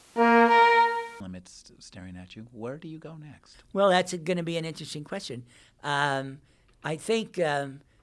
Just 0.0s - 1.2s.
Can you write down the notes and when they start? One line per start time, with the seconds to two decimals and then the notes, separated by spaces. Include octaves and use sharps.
0.18 A#3 A#4
0.49 A#4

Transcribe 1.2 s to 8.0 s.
limits staring at you. Where do you go next? Well, that's going to be an interesting question. Um, I think. Um,